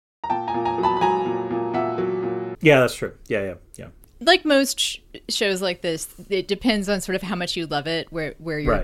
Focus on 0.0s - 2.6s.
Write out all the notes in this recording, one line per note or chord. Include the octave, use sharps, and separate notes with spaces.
A#5
A#2 G5 A5
G#5 A#5
A#2
G#5 A#5
F#3
A5 B5
B5
F#3 G#5 A#5
A#2
A#2
A#2 E5 F#5
F#3
A#2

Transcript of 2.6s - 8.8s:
Yeah, that's true. Yeah, yeah, yeah. Like most sh- shows like this, it depends on sort of how much you love it, where where you're Right.